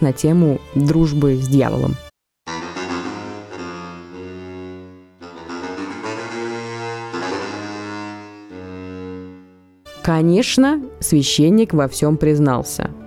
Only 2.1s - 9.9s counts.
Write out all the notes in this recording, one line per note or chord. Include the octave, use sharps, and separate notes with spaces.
E2
F2
F#2
F2
G#2
F#2
F2
F#2
F2
E2
F2
F#2
G2
A#2
A2
A#2
A#2
F2
F#2
G2
G#2
F#2